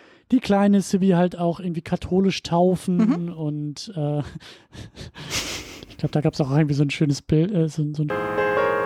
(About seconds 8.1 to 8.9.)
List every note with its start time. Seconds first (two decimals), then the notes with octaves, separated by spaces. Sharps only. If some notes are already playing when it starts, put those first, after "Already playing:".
Already playing: A#1 G#2 E3 G#4 C5
8.38 G#4 C5
8.57 A#4 C#5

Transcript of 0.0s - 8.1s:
die kleine Sybil halt auch irgendwie katholisch taufen mhm. und äh, ich glaube, da gab es auch irgendwie so ein schönes Bild, äh, so, so, ein